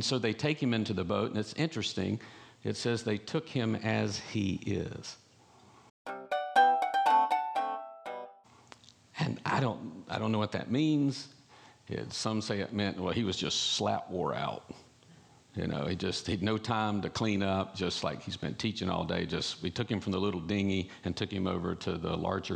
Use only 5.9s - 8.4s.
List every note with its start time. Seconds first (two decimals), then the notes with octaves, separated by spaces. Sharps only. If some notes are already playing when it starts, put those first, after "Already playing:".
6.06 C3 G3
6.31 D5 F#5
6.56 E3 B3 E5 G5
6.82 F#5
6.94 G5
7.06 D3 A3 C4 F#5 A5
7.31 F#5 A5
7.55 D3 A3 C4 E5 G5
8.06 B2 G3 B3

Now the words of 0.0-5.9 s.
so they take him into the boat, and it's interesting. It says they took him as he is.